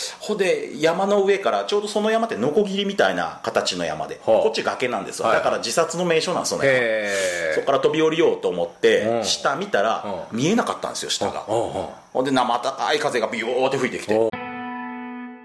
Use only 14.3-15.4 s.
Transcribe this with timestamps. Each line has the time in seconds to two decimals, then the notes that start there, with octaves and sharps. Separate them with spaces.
14.33 B3 A4 B4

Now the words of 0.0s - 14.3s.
ほんで山の上からちょうどその山ってノコギリみたいな形の山でこっち崖なんですわ。はい。だから自殺の名所なんですよね。そこから飛び降りようと思ってうん。下見たらう見えなかったんですよ下がほんで生高い風がビヨーって吹いてきて